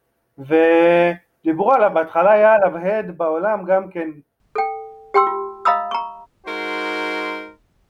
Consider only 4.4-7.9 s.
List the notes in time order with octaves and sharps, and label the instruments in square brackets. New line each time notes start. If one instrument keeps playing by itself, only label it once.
[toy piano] A4 G5
G4 G5 C6 E6
F4
D#5 F5 A#5 B5 D#6 E6
A#5 C#6
[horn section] G#3 D#4 F#4 A#4 C5 C6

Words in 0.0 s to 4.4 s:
ודיברו עליו, בהתחלה היה עליו הד בעולם גם כן